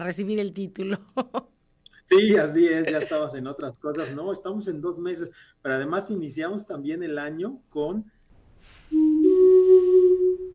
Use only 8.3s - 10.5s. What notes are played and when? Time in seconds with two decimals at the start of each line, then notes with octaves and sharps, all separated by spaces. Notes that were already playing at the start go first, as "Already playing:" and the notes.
8.92 D#4
9.23 F#4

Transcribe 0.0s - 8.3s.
recibir el título. Sí, así es, ya estabas en otras cosas. No, estamos en dos meses, pero además iniciamos también el año con